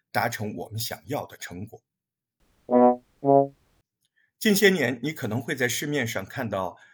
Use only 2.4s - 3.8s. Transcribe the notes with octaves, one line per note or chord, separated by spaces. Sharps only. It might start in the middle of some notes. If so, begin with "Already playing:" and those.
B2
C#3